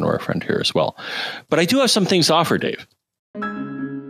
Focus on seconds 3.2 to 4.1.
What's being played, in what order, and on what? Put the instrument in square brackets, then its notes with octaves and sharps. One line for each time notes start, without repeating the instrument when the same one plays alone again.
[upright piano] G#3
E6 G#6
C#3
C#3